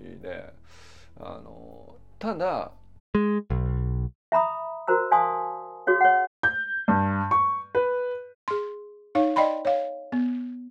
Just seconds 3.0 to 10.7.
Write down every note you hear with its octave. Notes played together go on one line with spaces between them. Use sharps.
G#3
B1
E5 A#5 B5 D#6
F#4 A#4 C5 A#5 E6
D5 F5 G#5 A5 C6 D#6
F#4 G#4 C#5 F5
C#5 F#5
G6
G2
C#6
B4
G#4 C6
D#4 C#5 F5
D5 D#5 G5 B5 C6
C#5 F5
B3